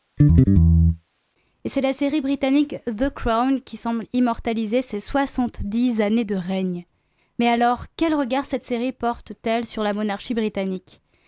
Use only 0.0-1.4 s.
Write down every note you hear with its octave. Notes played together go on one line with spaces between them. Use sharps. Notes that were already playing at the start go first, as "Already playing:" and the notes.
D3
E2
C3
G2
E2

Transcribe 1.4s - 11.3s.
Et c'est la série britannique The Crown qui semble immortaliser ses 70 années de règne. Mais alors, quel regard cette série porte-t-elle sur la monarchie britannique?